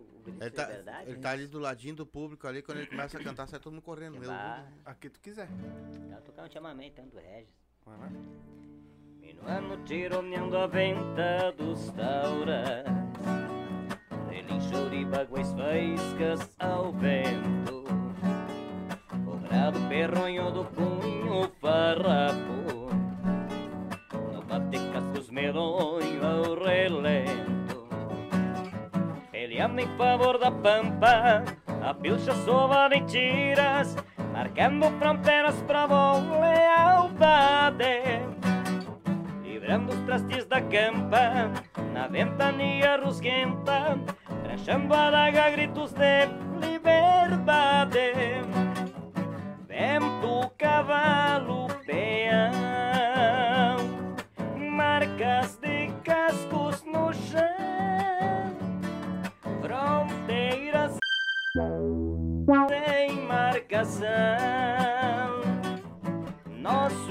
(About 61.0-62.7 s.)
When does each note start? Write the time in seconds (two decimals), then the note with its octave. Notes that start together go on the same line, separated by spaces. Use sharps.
61.02 G6
61.55 E2
62.48 C#4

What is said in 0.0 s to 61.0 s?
o grito Ele de tá, verdade. ele né? tá ali do ladinho do público ali, quando ele começa a cantar, sai todo mundo correndo. Meu Bah, A que tu quiser. tá, tocar um chamamento tanto do Regis. Vai lá. Minuano tironeando a venta dos tauras Relinchou de baguas faíscas ao vento. O brado perronho do cunho farrapo. No bate cascos medonho ao relento. Peleando em favor da pampa A pilcha sova de tiras Marcando fronteiras pra lealdade Livrando os trastes da campa Na ventania rusguenta Tranchando a daga gritos de liberdade. Vento, cavalo, peão Marcas de cascos no chão Fronteiras